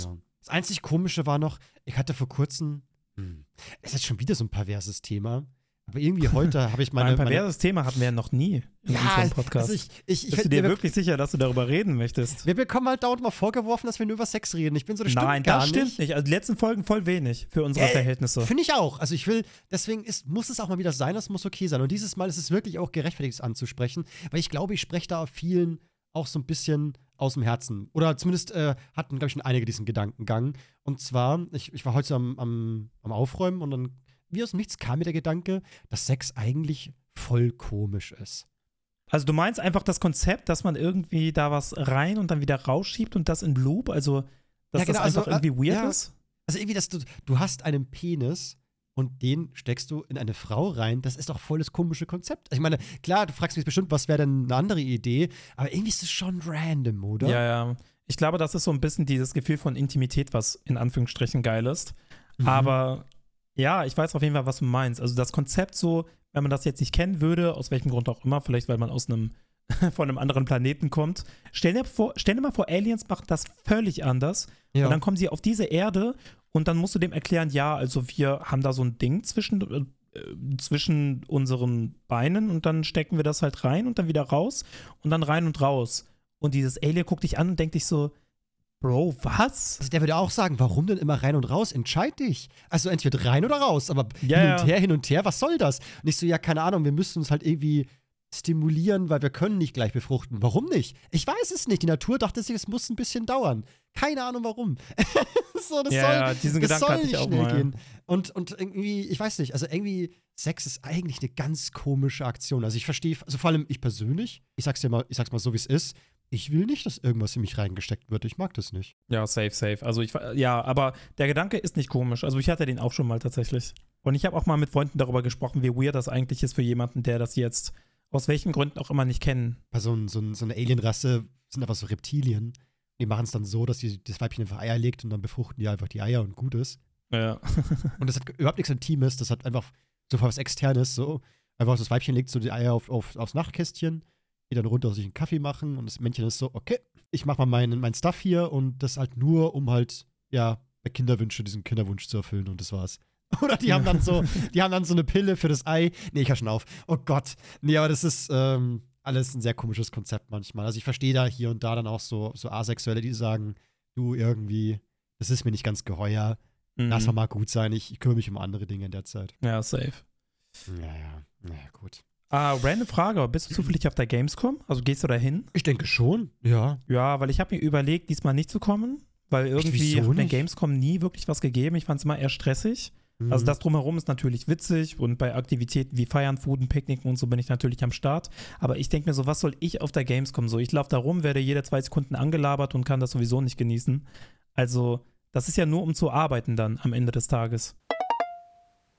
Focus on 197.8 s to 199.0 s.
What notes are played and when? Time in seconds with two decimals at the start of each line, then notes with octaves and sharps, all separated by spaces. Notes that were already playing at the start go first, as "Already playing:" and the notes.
197.91 E5
198.00 F#5
198.10 A#5
198.20 F5